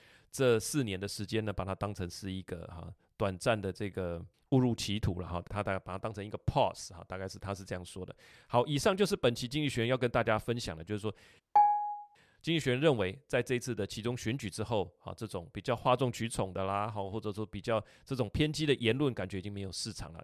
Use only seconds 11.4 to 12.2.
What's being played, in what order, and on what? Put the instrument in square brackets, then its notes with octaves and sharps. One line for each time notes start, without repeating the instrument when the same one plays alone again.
[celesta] G#5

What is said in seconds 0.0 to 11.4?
这四年的时间呢，把它当成是一个哈短暂的这个误入歧途了哈，他大概把它当成一个 pause 哈，大概是他是这样说的。好，以上就是本期经济学人要跟大家分享的，就是说。